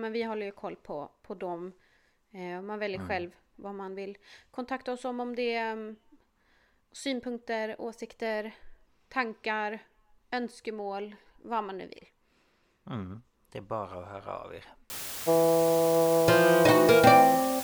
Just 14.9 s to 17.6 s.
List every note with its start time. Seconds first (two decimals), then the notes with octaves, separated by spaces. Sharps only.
15.28 E3
16.28 F3
16.65 D#4 F#4
16.89 A#3
17.04 C4 D5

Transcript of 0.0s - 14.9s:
men vi håller ju koll på, på dem. Eh, man väljer själv vad man vill kontakta oss om, om det är mm, synpunkter, åsikter, tankar, önskemål, vad man nu vill. Mm. Det är bara att höra av er.